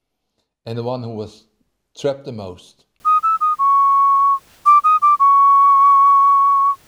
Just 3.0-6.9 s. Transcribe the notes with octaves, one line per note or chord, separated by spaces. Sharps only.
D#6
E6
D#6
C#6
D6
D#6
D6
C#6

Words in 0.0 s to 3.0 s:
And the one who was trapped the most,